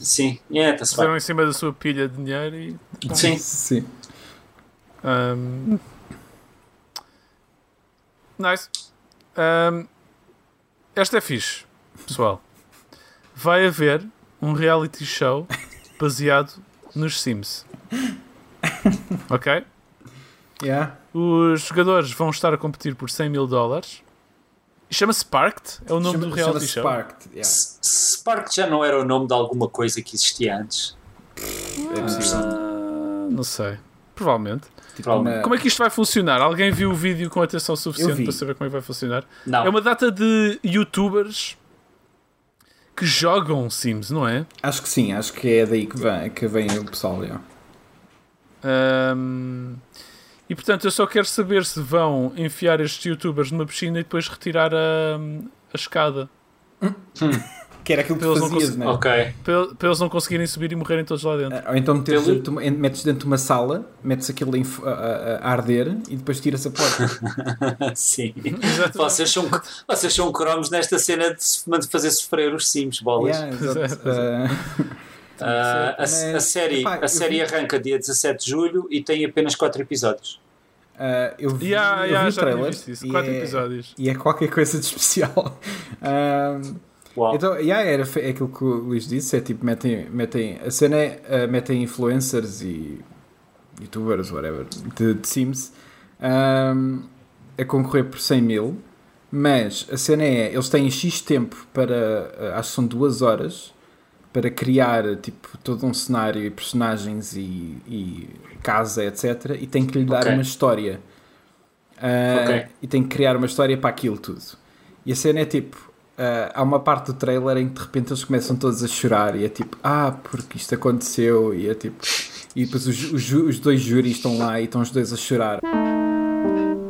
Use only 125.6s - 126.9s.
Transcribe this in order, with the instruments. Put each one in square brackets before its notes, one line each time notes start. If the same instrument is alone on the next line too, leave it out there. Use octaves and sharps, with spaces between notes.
[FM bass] E4
[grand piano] A3 [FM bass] D#4
[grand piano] G3